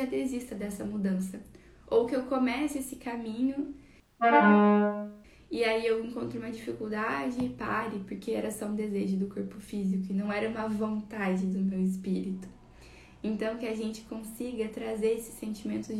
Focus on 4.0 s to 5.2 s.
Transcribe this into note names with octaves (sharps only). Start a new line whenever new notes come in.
A#3
D4
G#3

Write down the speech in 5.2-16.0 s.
e aí eu encontro uma dificuldade e pare, porque era só um desejo do corpo físico e não era uma vontade do meu espírito. Então, que a gente consiga trazer esses sentimentos